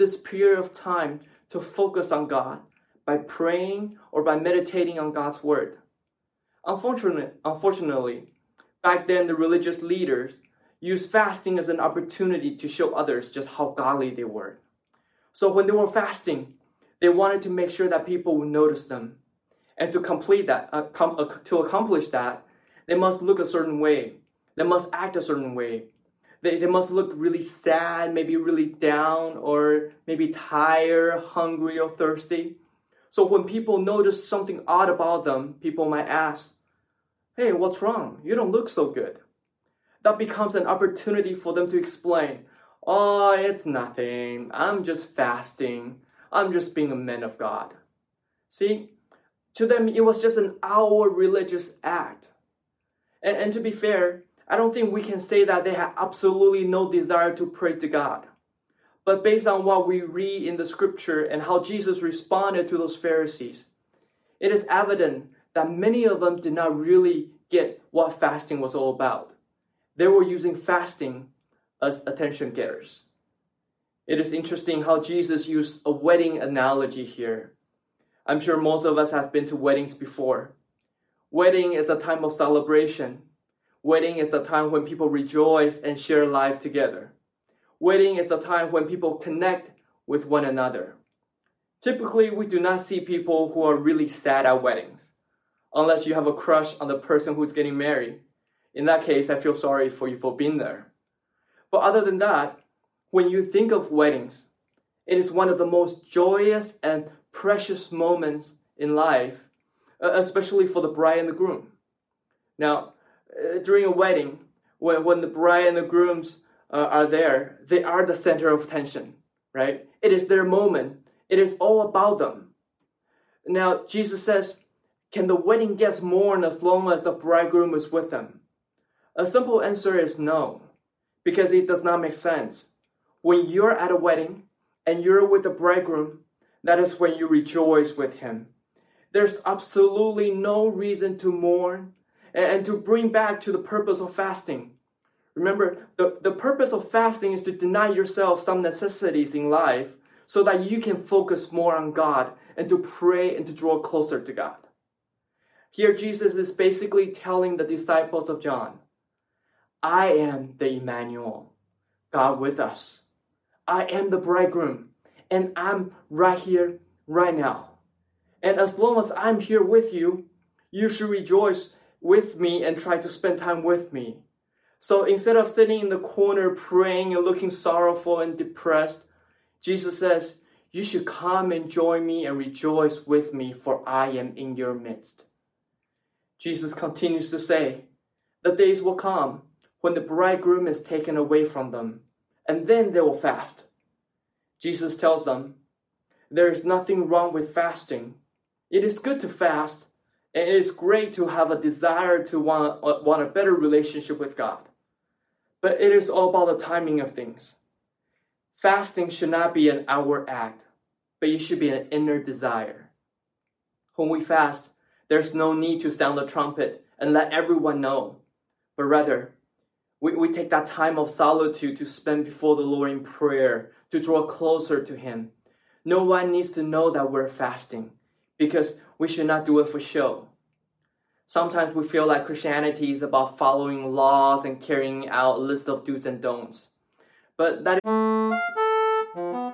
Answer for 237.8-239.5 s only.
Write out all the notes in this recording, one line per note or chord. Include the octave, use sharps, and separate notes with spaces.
A3
F5
A4
F3
B3